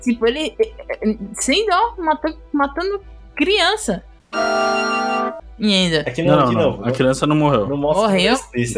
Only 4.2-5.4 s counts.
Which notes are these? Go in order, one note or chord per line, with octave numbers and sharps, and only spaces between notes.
A3 B3 D#4 G4 E5 F5 F6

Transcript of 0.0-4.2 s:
Tipo, ele é, é, sem dó, matou, matando criança